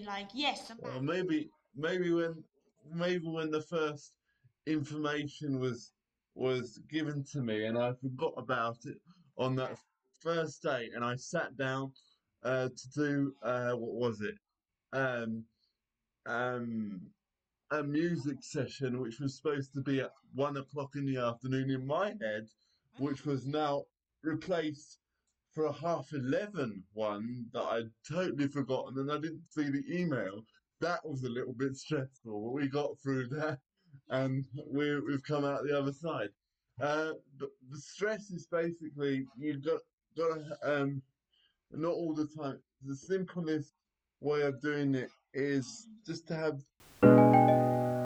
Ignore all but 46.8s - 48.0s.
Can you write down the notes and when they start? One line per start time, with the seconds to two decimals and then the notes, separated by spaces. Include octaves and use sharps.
47.03 B2 G#3 D4 B4
47.18 G#5
47.33 G5
47.48 D#5